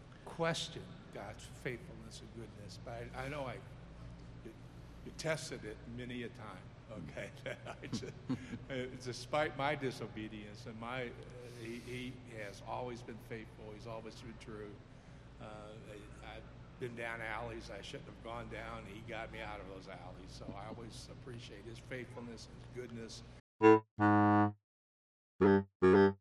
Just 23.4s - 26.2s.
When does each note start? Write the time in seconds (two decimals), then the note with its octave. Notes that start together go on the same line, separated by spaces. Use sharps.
23.63 A2
24.00 G#2
25.41 F#2
25.45 G2
25.83 F#2
25.95 G2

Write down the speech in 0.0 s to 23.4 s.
questioned God's faithfulness and goodness, but I, I know I you, tested it many a time. Okay, just, uh, despite my disobedience and my, uh, he, he, has always been faithful. He's always been true. Uh, I, been down alleys I shouldn't have gone down. He got me out of those alleys. So I always appreciate his faithfulness, his goodness,